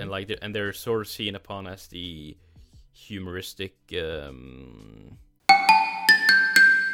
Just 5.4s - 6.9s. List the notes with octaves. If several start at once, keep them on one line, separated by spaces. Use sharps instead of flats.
G5
A5
A6
G6
G6